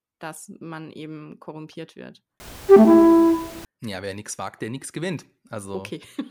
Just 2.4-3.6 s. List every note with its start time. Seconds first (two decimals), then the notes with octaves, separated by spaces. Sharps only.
2.69 G4
2.78 A3
2.86 E4